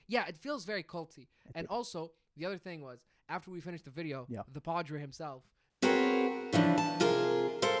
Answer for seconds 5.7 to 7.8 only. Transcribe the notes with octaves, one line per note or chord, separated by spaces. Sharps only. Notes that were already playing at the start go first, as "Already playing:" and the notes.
C4 F#4 G#4 A#4 B4 C#5
C#3 E3 F3 D4
A5
C3 F4 G#4 A#4
A4 A#4 C5 F5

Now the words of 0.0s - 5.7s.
Yeah, it feels very culty. And also, the other thing was after we finished the video, Yeah. the Padre himself